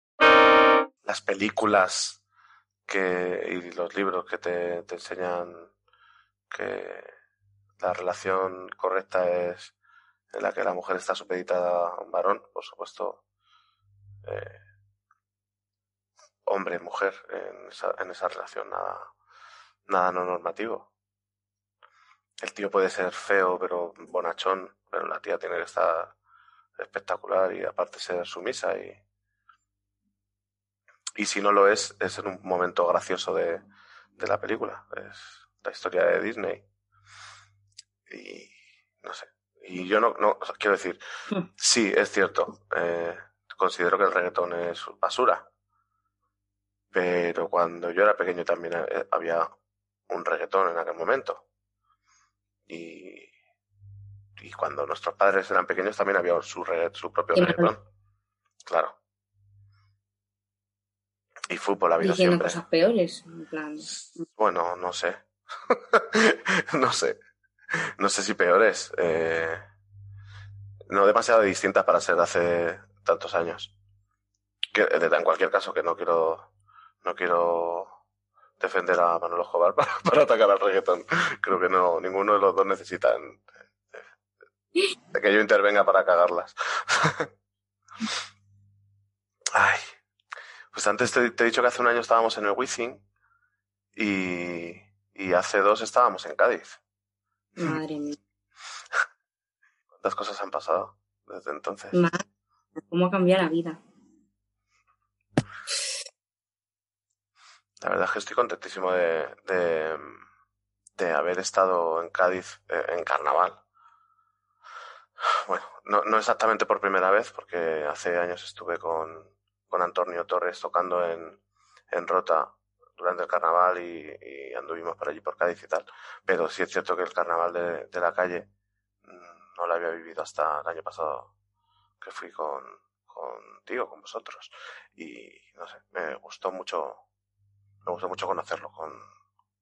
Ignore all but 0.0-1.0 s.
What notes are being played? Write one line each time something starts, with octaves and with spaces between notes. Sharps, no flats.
C4 C#4 D#4 A#4 D5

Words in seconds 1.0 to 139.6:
Las películas que, y los libros que te, enseñan que la relación correcta es en la que la mujer está supeditada a un varón, por supuesto, eh, hombre, mujer, en esa, en esa relación, nada, nada no normativo. El tío puede ser feo, pero bonachón, pero la tía tiene que estar espectacular y aparte ser sumisa y, y si no lo es, es en un momento gracioso de, de la película. Es la historia de Disney. Y no sé, y yo no, no quiero decir, sí, es cierto, eh, considero que el reggaetón es basura. Pero cuando yo era pequeño también eh, había un reggaetón en aquel momento. Y, y cuando nuestros padres eran pequeños también había su, su propio reggaetón. Claro. Y fútbol ha habido Diciendo siempre. cosas peores, en plan. Bueno, no sé. no sé. no sé si peores. Eh, no demasiado distintas para ser de hace tantos años. Que, en cualquier caso, que no quiero, no quiero defender a Manuel Escobar para, para atacar al reggaetón. Creo que no, ninguno de los dos necesitan de que yo intervenga para cagarlas. Ay. Pues antes te, te, he dicho que hace un año estábamos en el Wizzing y, y hace dos estábamos en Cádiz. Madre mía. ¿Cuántas cosas han pasado desde entonces? Madre, ¿Cómo cambia la vida? La verdad es que estoy contentísimo de, de, de haber estado en Cádiz eh, en carnaval. Bueno, no, no, exactamente por primera vez, porque hace años estuve con, con Antonio Torres tocando en, en Rota durante el carnaval y, anduvimos por allí por Cádiz y tal. Pero sí es cierto que el carnaval de, la calle mmm, no lo había vivido hasta el año pasado que fui con, contigo, con vosotros. Y no sé, me gustó mucho, me gustó mucho conocerlo con,